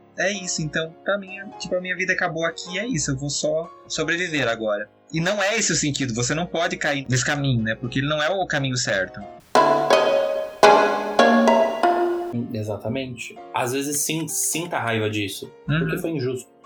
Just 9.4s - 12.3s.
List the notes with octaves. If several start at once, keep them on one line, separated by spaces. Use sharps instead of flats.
D3 E4
C#5 D#5
G#3 C#4 D4
A#3 D4 C#5
E5 A#5
F4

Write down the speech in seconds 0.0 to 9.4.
é isso, então, pra mim, tipo, a minha vida acabou aqui é isso, eu vou só sobreviver agora. E não é esse o sentido, você não pode cair nesse caminho, né? Porque ele não é o caminho certo.